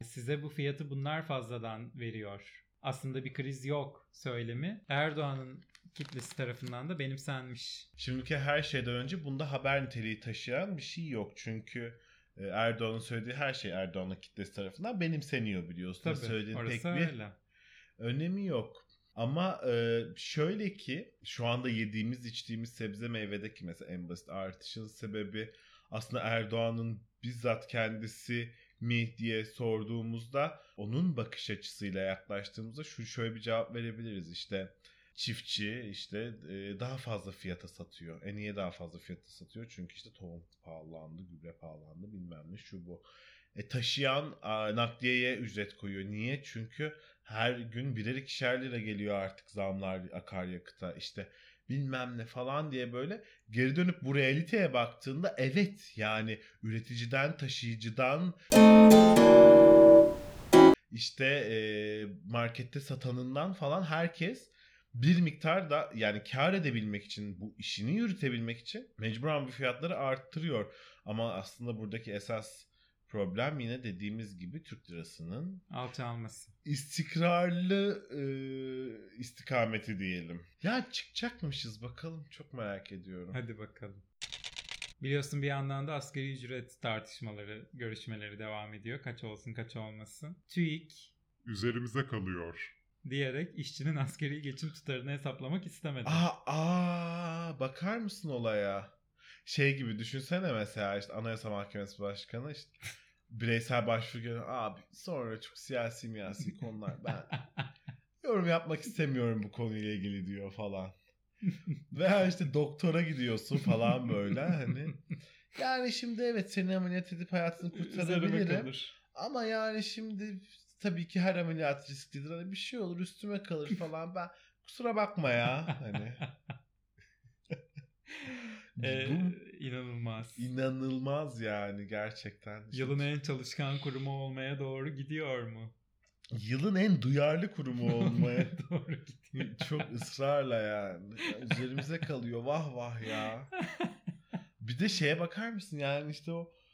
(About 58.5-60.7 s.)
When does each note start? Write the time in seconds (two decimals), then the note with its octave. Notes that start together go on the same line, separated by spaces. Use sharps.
58.52 A3 C4 D#4
58.90 F3 G#3 C4 A4
59.16 D2 D3 E3 F#3 A#3 D4
60.53 G#2 E3 C4 C#4 E4 F#4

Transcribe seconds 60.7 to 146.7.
işte e, markette satanından falan herkes bir miktar da yani kar edebilmek için bu işini yürütebilmek için mecburen bu fiyatları arttırıyor. Ama aslında buradaki esas problem yine dediğimiz gibi Türk lirasının Alçalması. istikrarlı e, istikameti diyelim. Ya çıkacakmışız bakalım çok merak ediyorum. Hadi bakalım. Biliyorsun bir yandan da asgari ücret tartışmaları, görüşmeleri devam ediyor. Kaç olsun kaç olmasın. TÜİK Üzerimize kalıyor. diyerek işçinin asgari geçim tutarını hesaplamak istemedi. Aa, aa bakar mısın olaya? Şey gibi düşünsene mesela işte Anayasa Mahkemesi Başkanı işte bireysel başvuru. Abi sonra çok siyasi miyasi konular ben yorum yapmak istemiyorum bu konuyla ilgili diyor falan. Veya işte doktora gidiyorsun falan böyle hani. Yani şimdi evet seni ameliyat edip hayatını kurtarabilirim. Ama yani şimdi tabii ki her ameliyat risklidir. Hani bir şey olur üstüme kalır falan. Ben kusura bakma ya. Hani. Ee, Bu inanılmaz. inanılmaz yani gerçekten. Yılın en çalışkan kurumu olmaya doğru gidiyor mu? yılın en duyarlı kurumu olmaya doğru gidiyor. çok ısrarla yani. Üzerimize kalıyor vah vah ya. Bir de şeye bakar mısın yani işte o